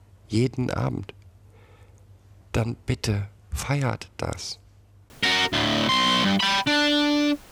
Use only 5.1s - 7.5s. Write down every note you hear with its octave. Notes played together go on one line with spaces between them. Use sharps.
F#4 A#4
D2 A2
B1 C6
G2
G5 B5
D4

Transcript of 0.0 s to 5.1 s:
jeden Abend, dann bitte feiert das.